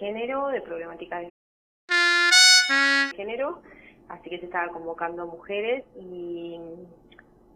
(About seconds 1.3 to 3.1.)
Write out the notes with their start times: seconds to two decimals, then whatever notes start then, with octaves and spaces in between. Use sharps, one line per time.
1.90 F4
2.31 F#5
2.69 C#4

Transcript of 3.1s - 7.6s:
género, así que se estaba convocando mujeres y